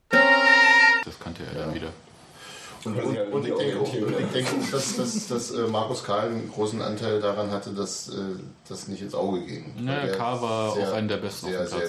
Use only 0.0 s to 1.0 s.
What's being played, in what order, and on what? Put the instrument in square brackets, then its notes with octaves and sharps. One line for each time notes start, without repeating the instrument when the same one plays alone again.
[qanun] C4 C#4 [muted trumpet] A#4 [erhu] A#5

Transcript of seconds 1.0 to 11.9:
Das kannte er dann wieder. Und, und, ja und ich denke und ich denke dass, dass, dass äh, Markus Karl einen großen Anteil daran hatte, dass äh, das nicht ins Auge ging. Ja, der Karl war sehr- auch einer der Besten auf Sehr, dem Platz.